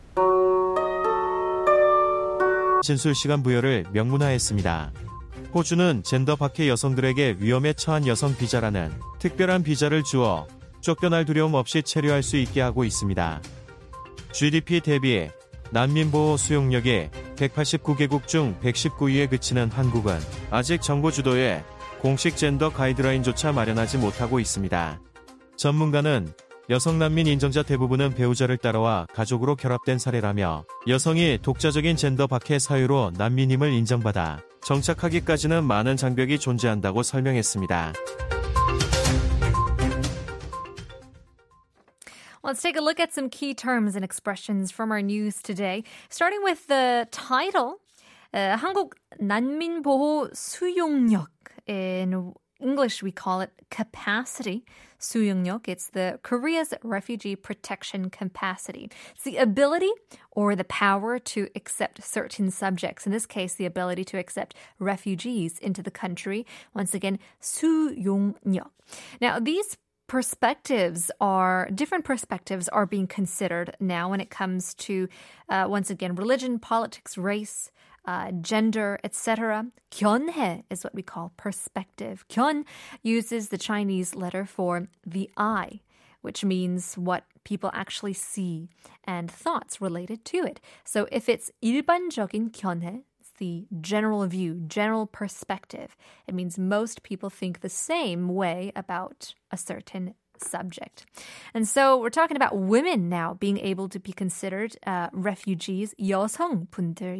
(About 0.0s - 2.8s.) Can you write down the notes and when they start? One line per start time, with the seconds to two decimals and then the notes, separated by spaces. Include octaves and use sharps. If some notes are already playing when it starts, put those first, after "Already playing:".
0.17 F#3
0.76 D#5
1.04 A4
1.67 D5
2.40 F#4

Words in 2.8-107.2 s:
진술 시간 부여를 명문화했습니다. 호주는 젠더 박해 여성들에게 위험에 처한 여성 비자라는 특별한 비자를 주어 쫓겨날 두려움 없이 체류할 수 있게 하고 있습니다. GDP 대비 난민보호 수용력이 189개국 중 119위에 그치는 한국은 아직 정부 주도의 공식 젠더 가이드라인조차 마련하지 못하고 있습니다. 전문가는 여성 난민 인정자 대부분은 배우자를 따라와 가족으로 결합된 사례라며 여성이 독자적인 젠더 박해 사유로 난민임을 인정받아 정착하기까지는 많은 장벽이 존재한다고 설명했습니다. Let's take a look at some key terms and expressions from our news today. Starting with the title, uh, 한국 난민 보호 수용력. In English, we call it capacity. 수용력. It's the Korea's refugee protection capacity. It's the ability or the power to accept certain subjects. In this case, the ability to accept refugees into the country. Once again, 수용력. Now, these perspectives are different perspectives are being considered now when it comes to uh, once again religion politics race uh, gender etc 견해 is what we call perspective 견 uses the chinese letter for the eye which means what people actually see and thoughts related to it so if it's 일반적인 견해 the general view, general perspective. It means most people think the same way about a certain subject. And so we're talking about women now being able to be considered uh, refugees, 여성분들